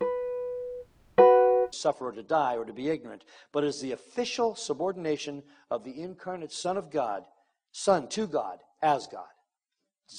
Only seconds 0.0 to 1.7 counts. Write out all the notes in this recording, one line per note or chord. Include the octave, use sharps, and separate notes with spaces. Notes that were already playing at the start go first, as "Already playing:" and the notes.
B4
F#4 B4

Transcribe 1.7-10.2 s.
suffer or to die or to be ignorant, but is the official subordination of the incarnate Son of God, Son to God, as God. Does